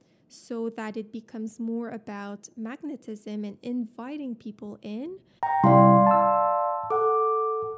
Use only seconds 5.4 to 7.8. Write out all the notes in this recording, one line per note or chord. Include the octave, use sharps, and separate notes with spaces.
G5 A#5
C3 G3 E4 D5 F5 C6
A5 E6
A4 F#5 D6